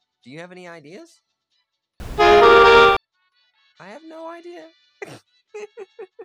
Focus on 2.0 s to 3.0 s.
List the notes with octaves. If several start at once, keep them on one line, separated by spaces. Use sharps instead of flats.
F4 G#4
G4 A#4
G4 A#4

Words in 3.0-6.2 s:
I have no idea.